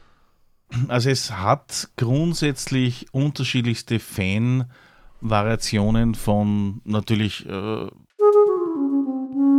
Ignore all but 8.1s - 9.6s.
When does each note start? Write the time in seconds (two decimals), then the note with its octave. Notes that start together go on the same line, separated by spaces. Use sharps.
8.20 G#4
8.33 G#4
8.48 F#4
8.57 F4
8.67 E4
8.76 C#4
8.90 C#4
9.05 C4
9.34 C#4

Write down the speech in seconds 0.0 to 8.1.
Also es hat grundsätzlich unterschiedlichste Fan-Variationen von natürlich äh,